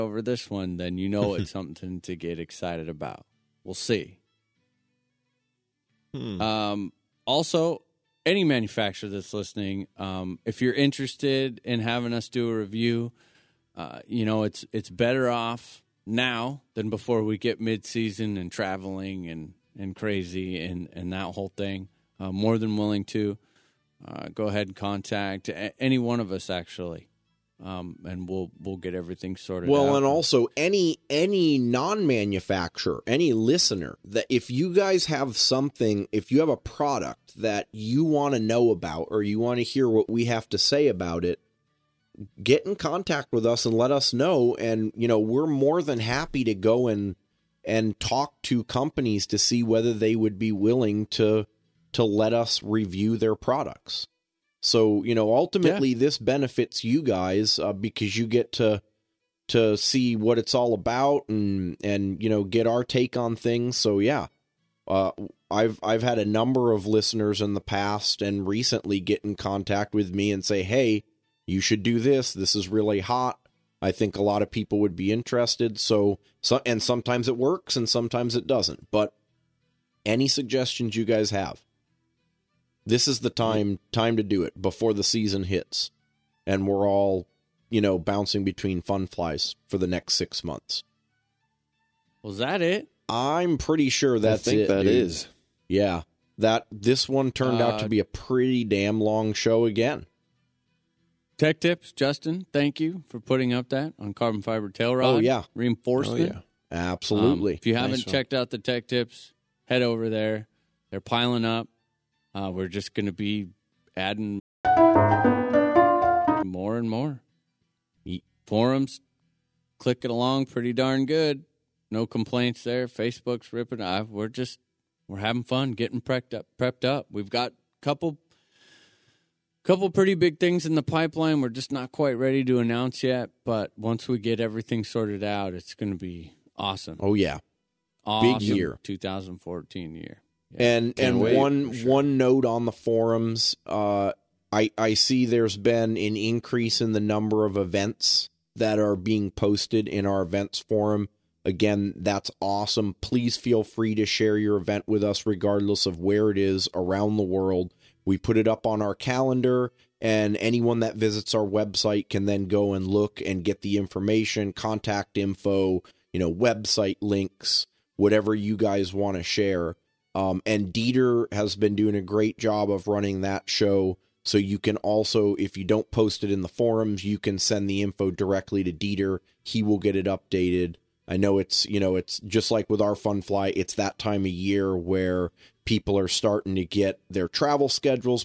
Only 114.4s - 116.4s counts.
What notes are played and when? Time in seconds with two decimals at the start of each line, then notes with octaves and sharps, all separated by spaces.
114.65 F#5
114.77 E4
114.95 G#2
115.11 G5
115.24 B3
115.53 D4
115.76 F4
116.02 F5
116.28 D#4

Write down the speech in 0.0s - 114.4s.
over this one, then you know it's something to get excited about. We'll see. Um, also, any manufacturer that's listening, um, if you're interested in having us do a review, uh, you know it's it's better off now than before we get mid season and traveling and and crazy and and that whole thing. Uh, more than willing to uh, go ahead and contact a- any one of us actually, um, and we'll we'll get everything sorted. Well, out. and also any any non-manufacturer, any listener that if you guys have something, if you have a product that you want to know about or you want to hear what we have to say about it, get in contact with us and let us know and you know, we're more than happy to go and and talk to companies to see whether they would be willing to to let us review their products. So, you know, ultimately this benefits you guys uh, because you get to to see what it's all about and and you know get our take on things. So yeah, uh, I've I've had a number of listeners in the past and recently get in contact with me and say, hey, you should do this. This is really hot. I think a lot of people would be interested. So, so and sometimes it works and sometimes it doesn't. But any suggestions you guys have, this is the time time to do it before the season hits, and we're all you know bouncing between fun flies for the next six months. Was that it? I'm pretty sure that's I think it. that dude. is. Yeah. That this one turned out Uh, to be a pretty damn long show again. Tech tips, Justin. Thank you for putting up that on carbon fiber tail rod. Oh, yeah. reinforcement. Oh, yeah. Absolutely. Um, if you haven't one. checked out the tech tips, head over there. They're piling up. Uh, we're just going to be adding